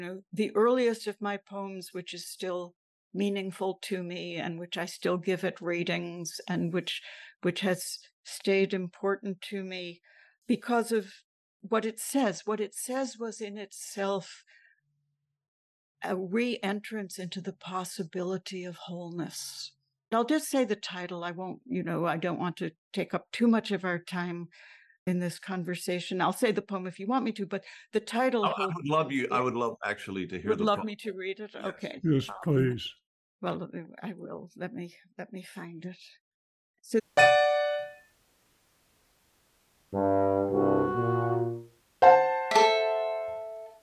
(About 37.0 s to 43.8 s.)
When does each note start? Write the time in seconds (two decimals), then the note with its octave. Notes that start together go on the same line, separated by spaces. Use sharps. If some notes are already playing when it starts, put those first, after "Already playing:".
37.17 D5 F#5 A6 D#7
39.94 G2
40.51 C2 G2 F#4
40.96 A#2
42.02 C5 F#5 A5
42.51 A4 E5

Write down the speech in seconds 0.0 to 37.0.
know, the earliest of my poems, which is still meaningful to me and which I still give it readings and which, which has stayed important to me because of what it says. What it says was in itself a re-entrance into the possibility of wholeness. I'll just say the title. I won't, you know, I don't want to take up too much of our time in this conversation. I'll say the poem if you want me to, but the title. Oh, I would love you. I would love actually to hear. Would the love poem. me to read it. Okay. Yes, please. Well, I will. Let me let me find it. So